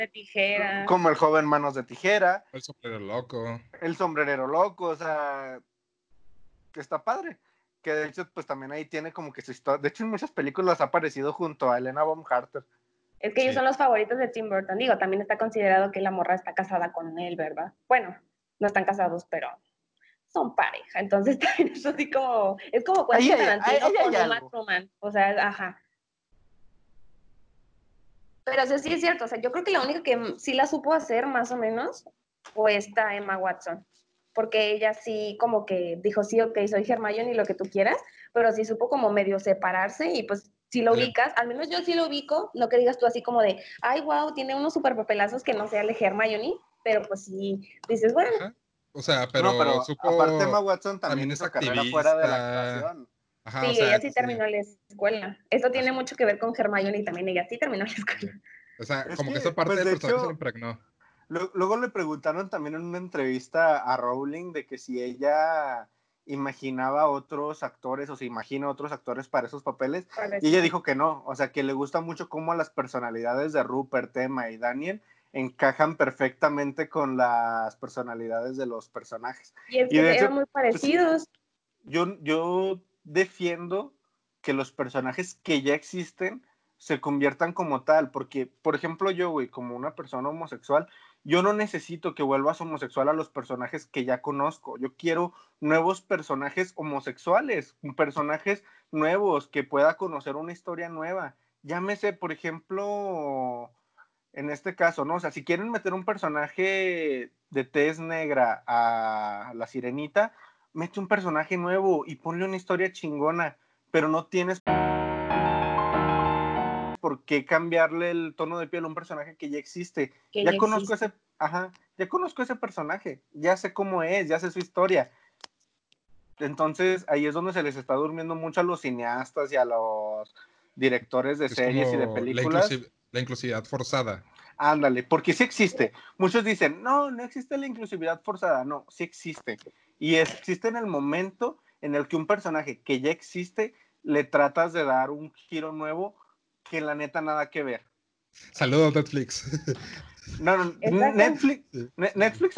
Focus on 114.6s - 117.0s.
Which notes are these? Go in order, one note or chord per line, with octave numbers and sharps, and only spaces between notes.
D#2 D#3 F#3 F#5
D#2 D#3 F#3 G#5
A5
G#5
C6
D#2 D#3 F#3 E6
G#5
C6
A5
D#2 D#3 F#3 F#5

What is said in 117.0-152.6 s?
por qué cambiarle el tono de piel a un personaje que ya existe. que ya ya conozco ese, ajá, ya conozco ese personaje, ya sé cómo es, ya sé su historia. Entonces, ahí es donde se les está durmiendo mucho a los cineastas y a los directores de Es series y de la, películas. inclusiv- la inclusividad forzada. Ándale, porque sí existe. Muchos dicen, no, no existe la inclusividad forzada. No, sí existe. Y existe en el momento en el que un personaje que ya existe le tratas de dar un giro nuevo que la neta nada que ver. Saludos, Netflix. No, no. Netflix, Netflix